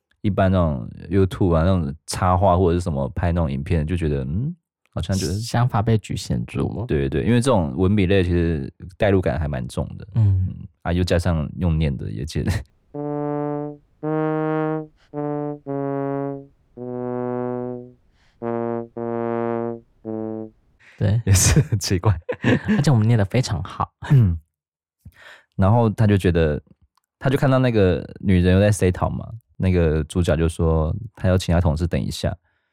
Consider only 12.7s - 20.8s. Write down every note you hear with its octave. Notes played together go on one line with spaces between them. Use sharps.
D3
D#3
D3
C#3
B2
A#2
A#2
A2